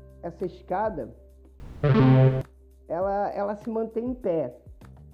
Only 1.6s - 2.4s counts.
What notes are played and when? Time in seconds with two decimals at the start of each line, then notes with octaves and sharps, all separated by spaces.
1.83 D3
1.89 C3
1.94 A3
2.00 C3